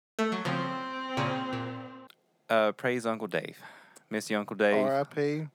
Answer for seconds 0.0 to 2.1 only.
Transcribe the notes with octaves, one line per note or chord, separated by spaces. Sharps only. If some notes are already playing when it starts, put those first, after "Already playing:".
A3
F#3
C#3 F3 C4
A#2 C#3
A#2